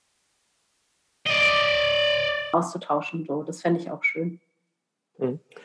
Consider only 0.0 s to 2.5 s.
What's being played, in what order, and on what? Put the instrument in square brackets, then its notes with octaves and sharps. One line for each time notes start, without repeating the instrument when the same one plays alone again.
[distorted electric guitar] D5 D#5